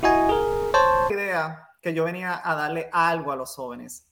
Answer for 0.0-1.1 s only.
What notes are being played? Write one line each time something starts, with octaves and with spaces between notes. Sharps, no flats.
E4 F#4 D#5 G#5
G#4 A#4
C5 C#5 A5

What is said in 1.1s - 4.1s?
idea que yo venía a darle algo a los jóvenes